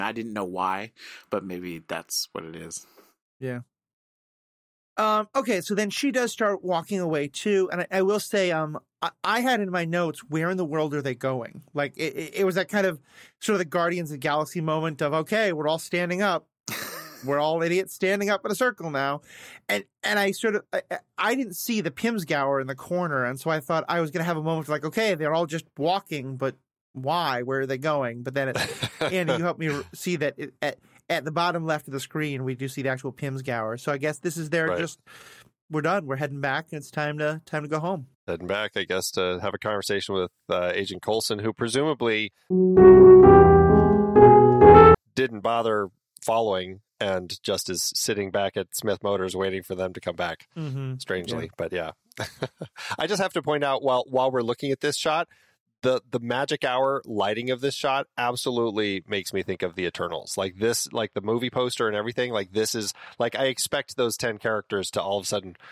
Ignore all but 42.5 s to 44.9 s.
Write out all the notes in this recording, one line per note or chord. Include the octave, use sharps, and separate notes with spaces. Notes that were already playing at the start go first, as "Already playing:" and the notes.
Already playing: F#3
C2 F#4
F#4
E2 G4
G#3
B2 G#4
E2 G#4
A4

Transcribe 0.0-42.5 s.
I didn't know why, but maybe that's what it is. Um, okay, so then she does start walking away too, and I, I will say, um, I, I had in my notes, where in the world are they going? Like, it, it, it was that kind of sort of the Guardians of the Galaxy moment of, okay, we're all standing up. we're all idiots standing up in a circle now. And, and I sort of, I, I didn't see the Pinzgauer in the corner, and so I thought I was going to have a moment of like, okay, they're all just walking, but why? Where are they going? But then it, Andy, you helped me see that it, at at the bottom left of the screen, we do see the actual Pinzgauer. So I guess this is their Right. just we're done. We're heading back, and it's time to time to go home. Heading back, I guess, to have a conversation with uh, Agent Coulson, who presumably